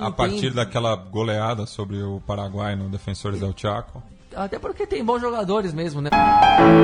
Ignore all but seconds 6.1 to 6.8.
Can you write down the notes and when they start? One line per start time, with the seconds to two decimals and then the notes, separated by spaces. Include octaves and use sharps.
6.12 G2 G#5
6.42 G5
6.58 E3 A3 C#4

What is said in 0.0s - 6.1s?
A tem- partir daquela goleada sobre o Paraguai no Defensores del Chaco. Até porque tem bons jogadores mesmo, né?